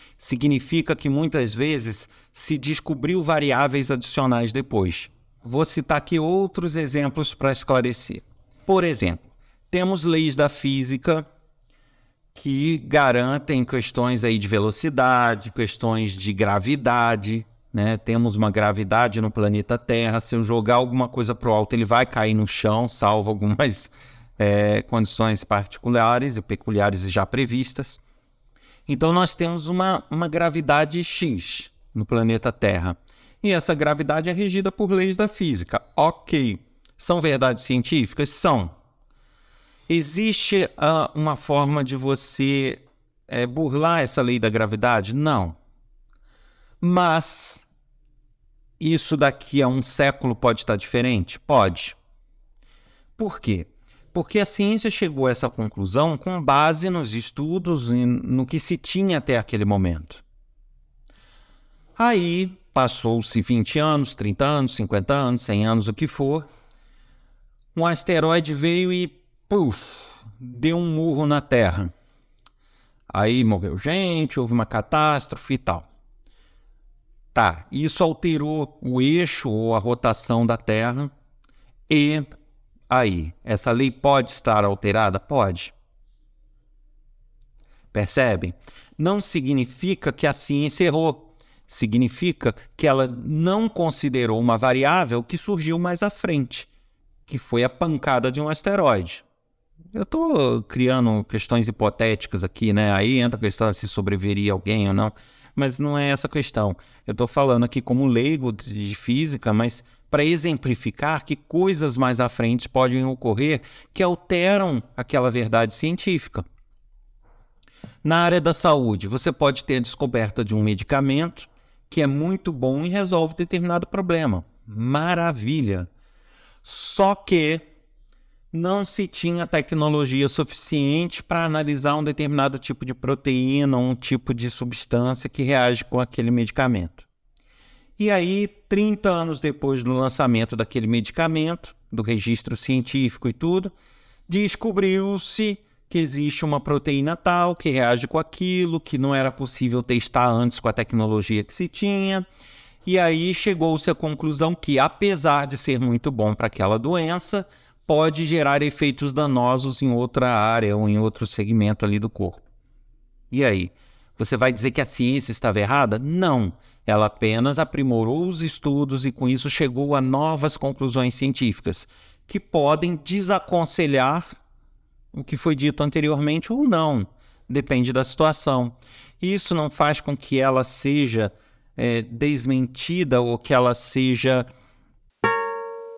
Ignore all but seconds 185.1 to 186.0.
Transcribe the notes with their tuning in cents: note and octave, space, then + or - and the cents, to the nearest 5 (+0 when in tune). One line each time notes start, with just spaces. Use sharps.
A#4 -25 C#5 +0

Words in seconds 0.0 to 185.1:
Significa que muitas vezes se descobriu variáveis adicionais depois. Vou citar aqui outros exemplos para esclarecer. Por exemplo, temos leis da física que garantem questões aí de velocidade, questões de gravidade, né? Temos uma gravidade no planeta Terra. Se eu jogar alguma coisa para o alto, ele vai cair no chão, salvo algumas é, condições particulares e peculiares já previstas. Então, nós temos uma, uma gravidade X no planeta Terra. E essa gravidade é regida por leis da física. Ok. São verdades científicas? São. Existe uh, uma forma de você é, burlar essa lei da gravidade? Não. Mas isso daqui a um século pode estar diferente? Pode. Por quê? Porque a ciência chegou a essa conclusão com base nos estudos e no que se tinha até aquele momento. Aí passou-se 20 anos, 30 anos, 50 anos, 100 anos, o que for. Um asteroide veio e puf, deu um murro na Terra. Aí morreu gente, houve uma catástrofe e tal. Tá, isso alterou o eixo ou a rotação da Terra. E aí, essa lei pode estar alterada? Pode. Percebem? Não significa que a ciência errou. Significa que ela não considerou uma variável que surgiu mais à frente, que foi a pancada de um asteroide. Eu estou criando questões hipotéticas aqui, né? Aí entra a questão se sobreviveria alguém ou não, mas não é essa a questão. Eu estou falando aqui como leigo de física, mas para exemplificar que coisas mais à frente podem ocorrer que alteram aquela verdade científica. Na área da saúde, você pode ter a descoberta de um medicamento que é muito bom e resolve determinado problema. Maravilha! Só que não se tinha tecnologia suficiente para analisar um determinado tipo de proteína, um tipo de substância que reage com aquele medicamento. E aí, 30 anos depois do lançamento daquele medicamento, do registro científico e tudo, descobriu-se que existe uma proteína tal que reage com aquilo, que não era possível testar antes com a tecnologia que se tinha. E aí chegou-se à conclusão que, apesar de ser muito bom para aquela doença, pode gerar efeitos danosos em outra área ou em outro segmento ali do corpo. E aí? Você vai dizer que a ciência estava errada? Não. Ela apenas aprimorou os estudos e com isso chegou a novas conclusões científicas que podem desaconselhar o que foi dito anteriormente ou não. Depende da situação. Isso não faz com que ela seja é, desmentida ou que ela seja